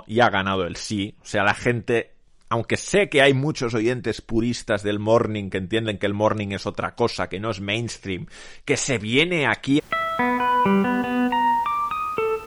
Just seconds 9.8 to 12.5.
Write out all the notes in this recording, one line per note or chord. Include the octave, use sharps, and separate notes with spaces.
E5
B3
B4
G3
B3
B3
A#5
D6
D#6
A4